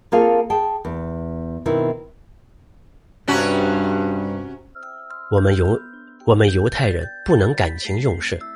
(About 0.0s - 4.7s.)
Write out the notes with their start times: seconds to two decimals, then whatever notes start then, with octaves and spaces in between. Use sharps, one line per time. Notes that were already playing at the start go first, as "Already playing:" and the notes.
0.12 A#3 C4 F4 G#4 A4 F5
0.50 G#4 G5 A5
0.85 E2
1.66 B2 D#3 C4 E4
3.28 G2 C3 C#4 F#4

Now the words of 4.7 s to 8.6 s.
我们犹我们犹太人不能感情用事，